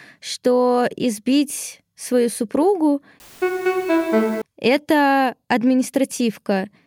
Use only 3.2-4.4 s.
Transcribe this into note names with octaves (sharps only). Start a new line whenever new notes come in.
F#4
F#4
E4
A3